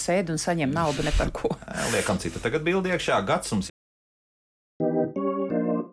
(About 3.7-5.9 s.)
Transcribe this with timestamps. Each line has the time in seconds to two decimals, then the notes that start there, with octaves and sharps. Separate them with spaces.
4.80 D#3 E3 B3 D#4 G4
5.16 G3 C#4 C#5
5.50 F3 A#3 D4 D#4 F4 C5